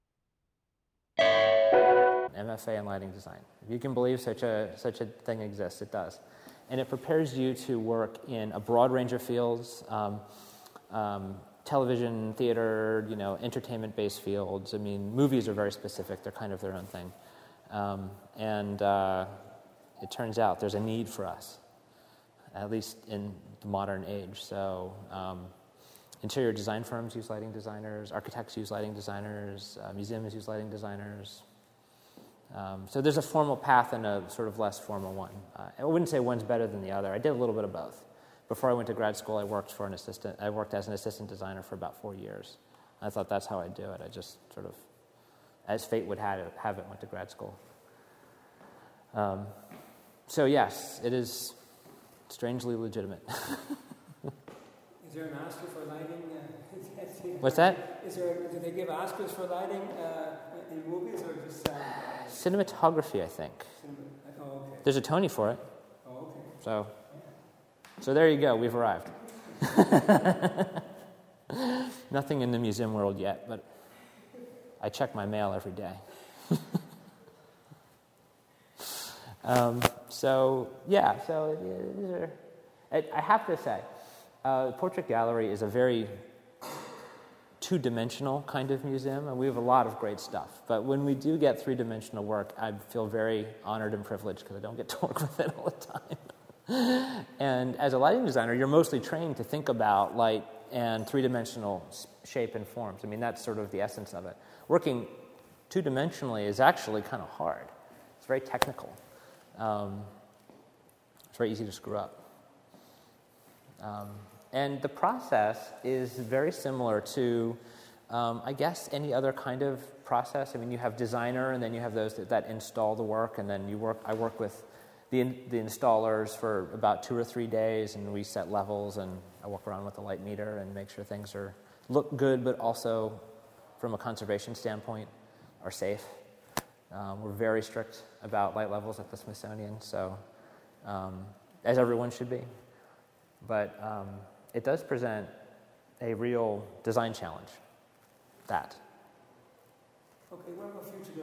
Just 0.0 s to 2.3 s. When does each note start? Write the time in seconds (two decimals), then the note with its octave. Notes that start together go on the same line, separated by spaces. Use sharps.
1.19 C#5 E5
1.72 F#4 B4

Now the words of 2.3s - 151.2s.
MFA in lighting design. If you can believe such a, such a thing exists, it does. And it prepares you to work in a broad range of fields um, um, television, theater, you know, entertainment based fields. I mean, movies are very specific, they're kind of their own thing. Um, and uh, it turns out there's a need for us, at least in the modern age. So, um, Interior design firms use lighting designers, architects use lighting designers, uh, museums use lighting designers. Um, so there's a formal path and a sort of less formal one. Uh, I wouldn't say one's better than the other. I did a little bit of both. Before I went to grad school, I worked for an assistant. I worked as an assistant designer for about four years. I thought that's how I'd do it. I just sort of, as fate would have it, have it went to grad school. Um, so yes, it is strangely legitimate. Is there an Oscar for lighting? Uh, What's that? Is there? Do they give Oscars for lighting uh, in movies or just uh, cinematography? I think. oh, okay. There's a Tony for it. Oh, okay. So, so there you go. We've arrived. Nothing in the museum world yet, but I check my mail every day. um, so yeah, so I, I have to say. Uh, Portrait Gallery is a very two dimensional kind of museum, and we have a lot of great stuff. But when we do get three dimensional work, I feel very honored and privileged because I don't get to work with it all the time. and as a lighting designer, you're mostly trained to think about light and three dimensional shape and forms. I mean, that's sort of the essence of it. Working two dimensionally is actually kind of hard, it's very technical. Um, it's very easy to screw up. Um, and the process is very similar to, um, I guess, any other kind of process. I mean, you have designer, and then you have those that, that install the work, and then you work. I work with the, the installers for about two or three days, and we set levels, and I walk around with a light meter and make sure things are look good, but also, from a conservation standpoint, are safe. Um, we're very strict about light levels at the Smithsonian, so um, as everyone should be. But um, it does present a real design challenge. That. Okay, what about future